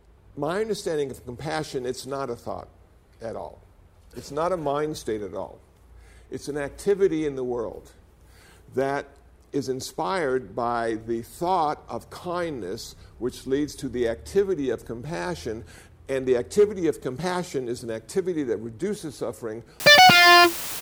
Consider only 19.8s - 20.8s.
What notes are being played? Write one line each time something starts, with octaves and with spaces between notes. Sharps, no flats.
D5
F#5
F4